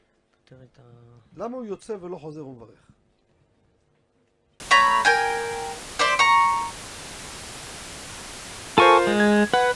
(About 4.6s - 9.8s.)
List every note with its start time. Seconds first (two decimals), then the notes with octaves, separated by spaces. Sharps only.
4.71 A3 C#5 A#5 B5
5.05 A#4 G5 G#5
5.99 C5 D5 E5 C6
6.19 A#5 C#6
8.78 F4 A4 A#4 C5 G#5 C#6
9.07 G#3
9.20 G#6
9.54 B4 F#5